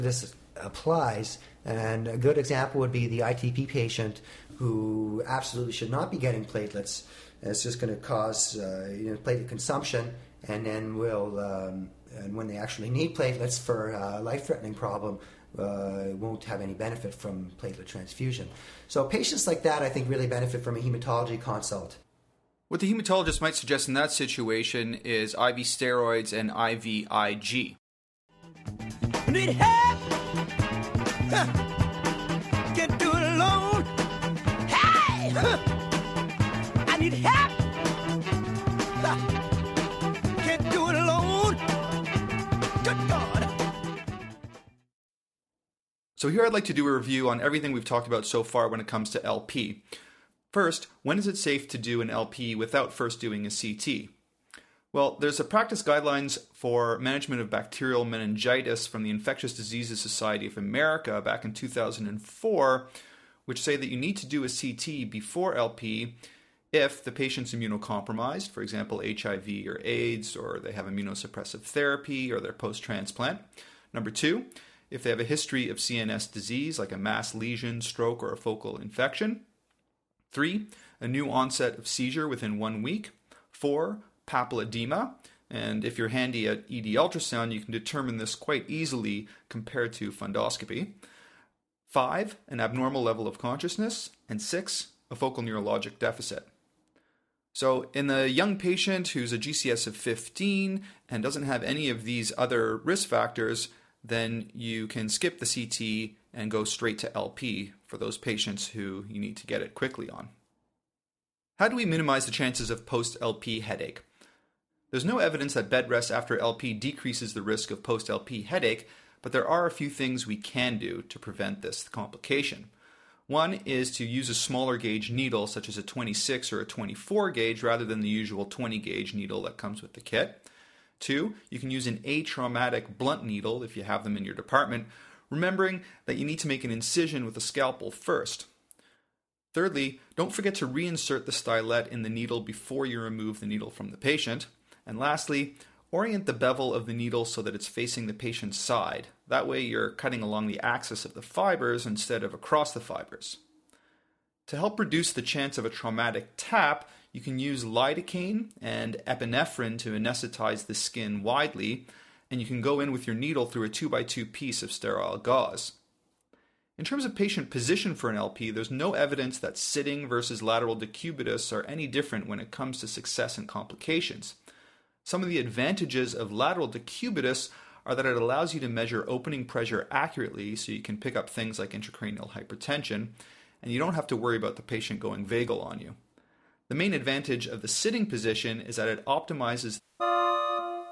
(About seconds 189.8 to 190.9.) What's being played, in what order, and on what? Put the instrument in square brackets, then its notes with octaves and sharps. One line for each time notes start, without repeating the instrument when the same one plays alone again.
[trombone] F4 [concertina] D5 D#6
[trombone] F4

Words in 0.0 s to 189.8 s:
this applies. And a good example would be the ITP patient who absolutely should not be getting platelets. It's just going to cause uh, you know, platelet consumption, and then will um, and when they actually need platelets for a life-threatening problem, uh, won't have any benefit from platelet transfusion. So patients like that, I think, really benefit from a hematology consult. What the hematologist might suggest in that situation is IV steroids and IVIG. Need help! Can't do it alone! Hey! I need help! Can't do it alone! Good God! So here I'd like to do a review on everything we've talked about so far when it comes to LP. First, when is it safe to do an LP without first doing a CT? Well, there's a practice guidelines for management of bacterial meningitis from the Infectious Diseases Society of America back in 2004, which say that you need to do a CT before LP if the patient's immunocompromised, for example, HIV or AIDS, or they have immunosuppressive therapy, or they're post transplant. Number two, if they have a history of CNS disease like a mass lesion, stroke, or a focal infection. Three, a new onset of seizure within one week. Four, papilledema. And if you're handy at ED ultrasound, you can determine this quite easily compared to fundoscopy. Five, an abnormal level of consciousness. And six, a focal neurologic deficit. So, in the young patient who's a GCS of 15 and doesn't have any of these other risk factors, then you can skip the CT and go straight to LP for those patients who you need to get it quickly on. How do we minimize the chances of post LP headache? There's no evidence that bed rest after LP decreases the risk of post LP headache, but there are a few things we can do to prevent this complication. One is to use a smaller gauge needle, such as a 26 or a 24 gauge, rather than the usual 20 gauge needle that comes with the kit. Two, you can use an atraumatic blunt needle if you have them in your department, remembering that you need to make an incision with a scalpel first. Thirdly, don't forget to reinsert the stylet in the needle before you remove the needle from the patient. And lastly, orient the bevel of the needle so that it's facing the patient's side. That way, you're cutting along the axis of the fibers instead of across the fibers. To help reduce the chance of a traumatic tap, you can use lidocaine and epinephrine to anesthetize the skin widely, and you can go in with your needle through a 2x2 piece of sterile gauze. In terms of patient position for an LP, there's no evidence that sitting versus lateral decubitus are any different when it comes to success and complications. Some of the advantages of lateral decubitus are that it allows you to measure opening pressure accurately so you can pick up things like intracranial hypertension, and you don't have to worry about the patient going vagal on you. The main advantage of the sitting position is that it optimizes